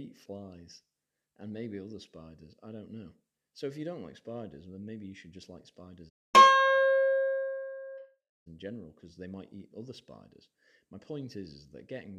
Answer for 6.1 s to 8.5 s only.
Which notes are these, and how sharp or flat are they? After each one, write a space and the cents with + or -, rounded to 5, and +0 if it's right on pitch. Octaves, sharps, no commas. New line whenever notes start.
C5 +45